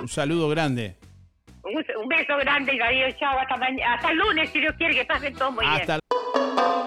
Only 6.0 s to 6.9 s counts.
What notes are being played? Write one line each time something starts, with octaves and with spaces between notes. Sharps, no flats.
B4
C4 C#5
F3 B3 C4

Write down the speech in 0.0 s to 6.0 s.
un saludo grande. Un, un beso grande, Darío. Chao, hasta, mañana, hasta el lunes, si Dios quiere que pasen todo muy Hasta bien.